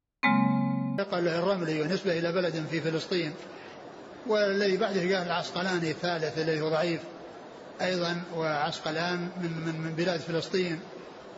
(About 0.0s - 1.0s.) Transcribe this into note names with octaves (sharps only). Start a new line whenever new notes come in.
C#3 F#3 G#3 A#3 C4